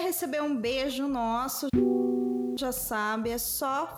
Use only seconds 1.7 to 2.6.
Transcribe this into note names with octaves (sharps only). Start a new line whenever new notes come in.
B3 F#4 G4